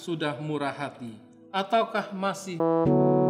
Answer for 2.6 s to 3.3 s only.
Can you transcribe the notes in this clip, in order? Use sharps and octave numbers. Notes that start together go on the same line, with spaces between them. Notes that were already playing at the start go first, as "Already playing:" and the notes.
Already playing: E3
D3 F#3 B3 E4 A4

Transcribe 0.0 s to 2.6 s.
sudah murah hati ataukah masih